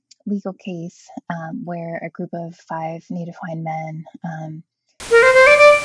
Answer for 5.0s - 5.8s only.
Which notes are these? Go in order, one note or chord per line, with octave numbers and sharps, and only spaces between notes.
A#4
C5
C5
D5
D5